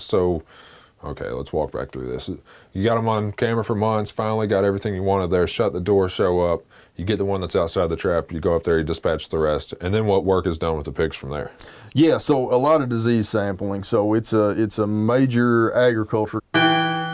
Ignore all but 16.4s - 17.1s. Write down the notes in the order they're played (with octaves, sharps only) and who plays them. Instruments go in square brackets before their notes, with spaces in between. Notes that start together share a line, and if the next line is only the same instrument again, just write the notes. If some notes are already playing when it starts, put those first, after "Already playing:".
[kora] E3 G5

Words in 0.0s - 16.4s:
So, okay, let's walk back through this. You got them on camera for months. Finally, got everything you wanted there. Shut the door. Show up. You get the one that's outside the trap. You go up there. You dispatch the rest. And then what work is done with the pigs from there? Yeah, so a lot of disease sampling. So it's a it's a major agriculture